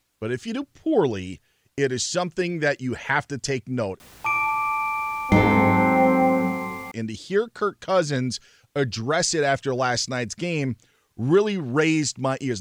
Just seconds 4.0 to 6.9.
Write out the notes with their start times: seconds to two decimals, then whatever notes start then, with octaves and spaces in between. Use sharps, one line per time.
4.24 A5 D6 D7
5.32 G#2 F#3 A3 C4 A4 C7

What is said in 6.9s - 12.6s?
And to hear Kirk Cousins address it after last night's game really raised my ears.